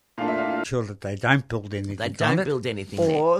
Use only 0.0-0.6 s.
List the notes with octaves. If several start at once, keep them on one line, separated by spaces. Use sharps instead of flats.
A#2 A3 D4 F4 F5
E5
F5
F4